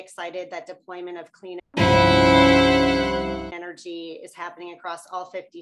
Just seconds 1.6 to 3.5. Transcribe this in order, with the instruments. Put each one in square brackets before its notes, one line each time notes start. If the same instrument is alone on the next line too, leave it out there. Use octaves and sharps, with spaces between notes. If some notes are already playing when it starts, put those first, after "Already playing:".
[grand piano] C2 G2 F3 [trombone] C#4 [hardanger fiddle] E4 [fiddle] C5 F#5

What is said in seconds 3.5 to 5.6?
energy is happening across all 50